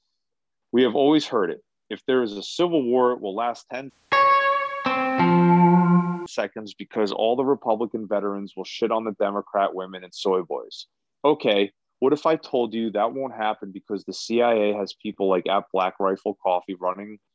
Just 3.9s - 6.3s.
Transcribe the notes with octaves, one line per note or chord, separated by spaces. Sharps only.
C#5
C4
F3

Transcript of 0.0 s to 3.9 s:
We have always heard it if there is a civil war, it will last 10